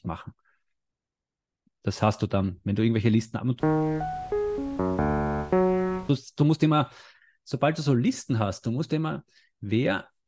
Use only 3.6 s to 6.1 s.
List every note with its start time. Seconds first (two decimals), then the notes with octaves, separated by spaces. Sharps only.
3.63 D#3
4.00 F#5
4.32 G#4
4.58 C#4
4.79 F#2
4.98 D2
5.52 F#3